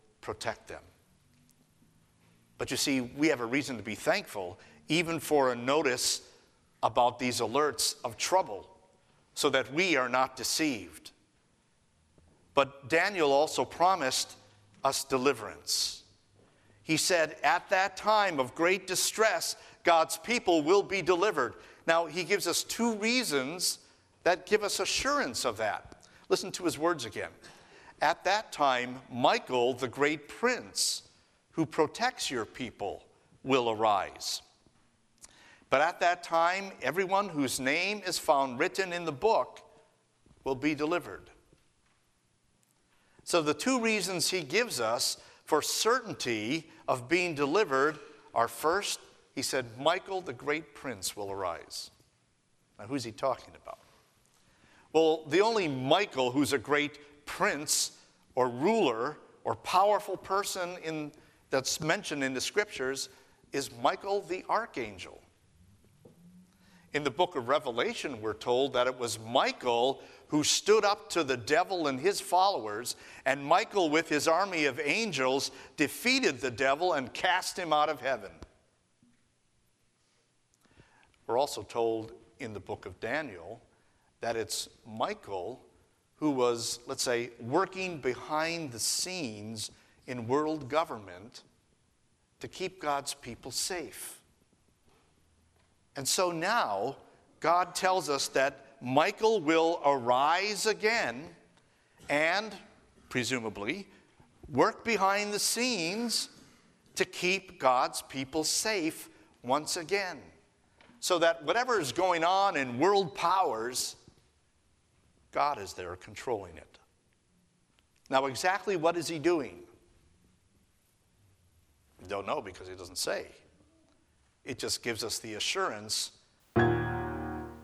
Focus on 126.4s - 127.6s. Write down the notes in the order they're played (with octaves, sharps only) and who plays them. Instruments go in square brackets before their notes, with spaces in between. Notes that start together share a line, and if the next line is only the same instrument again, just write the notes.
[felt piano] D#2 F#5 G#6 [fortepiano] A#2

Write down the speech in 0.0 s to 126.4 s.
protect them. But you see, we have a reason to be thankful, even for a notice about these alerts of trouble, so that we are not deceived. But Daniel also promised us deliverance. He said, At that time of great distress, God's people will be delivered. Now, he gives us two reasons that give us assurance of that. Listen to his words again. At that time, Michael, the great prince who protects your people, will arise. But at that time, everyone whose name is found written in the book will be delivered. So, the two reasons he gives us for certainty of being delivered are first, he said, Michael the great prince will arise. Now, who's he talking about? Well, the only Michael who's a great prince or ruler or powerful person in, that's mentioned in the scriptures is Michael the archangel. In the book of Revelation, we're told that it was Michael who stood up to the devil and his followers, and Michael, with his army of angels, defeated the devil and cast him out of heaven. We're also told in the book of Daniel that it's Michael who was, let's say, working behind the scenes in world government to keep God's people safe. And so now, God tells us that Michael will arise again and, presumably, work behind the scenes to keep God's people safe once again. So that whatever is going on in world powers, God is there controlling it. Now, exactly what is he doing? Don't know because he doesn't say. It just gives us the assurance